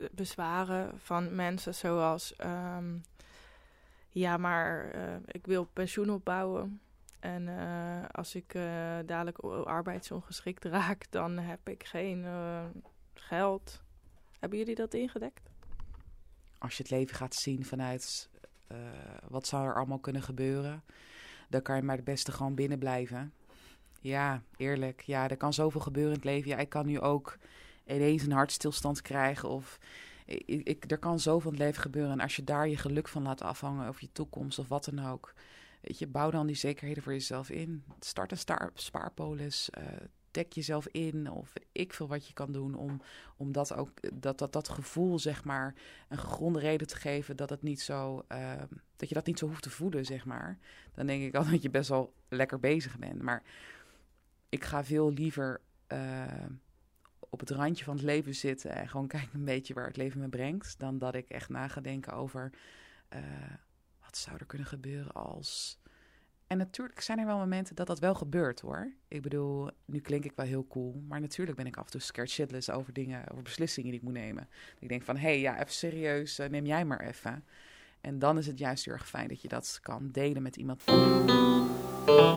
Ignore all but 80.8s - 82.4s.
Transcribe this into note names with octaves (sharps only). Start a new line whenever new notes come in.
C2 C3 F#3 C4
B3
D3
E3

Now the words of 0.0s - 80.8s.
bezwaren van mensen zoals... ehm, ja, maar eh, ik wil pensioen opbouwen. En eh, als ik dadelijk arbeidsongeschikt raak, dan heb ik geen geld. Hebben jullie dat ingedekt? Als je het leven gaat zien vanuit eh, wat zou er allemaal kunnen gebeuren, dan kan je maar het beste gewoon binnen blijven. Ja, eerlijk. Ja, er kan zoveel gebeuren in het leven. Ja, ik kan nu ook ineens een hartstilstand krijgen of ik, er kan zoveel in het leven gebeuren. En als je daar je geluk van laat afhangen of je toekomst of wat dan ook, weet je, bouw dan die zekerheden voor jezelf in. Start een spaarpolis. eh, dek jezelf in of ik veel wat je kan doen om, om dat ook dat, dat, dat gevoel zeg maar een gegronde reden te geven dat het niet zo eh, dat je dat niet zo hoeft te voelen zeg maar. Dan denk ik al dat je best wel lekker bezig bent. Maar ik ga veel liever eh, op het randje van het leven zitten en gewoon kijken een beetje waar het leven me brengt dan dat ik echt na ga denken over eh, wat zou er kunnen gebeuren als en natuurlijk zijn er wel momenten dat dat wel gebeurt hoor. Ik bedoel, nu klink ik wel heel cool. Maar natuurlijk ben ik af en toe scared shitless over dingen, over beslissingen die ik moet nemen. Ik denk van, hé, hey, ja, even serieus, eh, neem jij maar even. En dan is het juist heel erg fijn dat je dat kan delen met iemand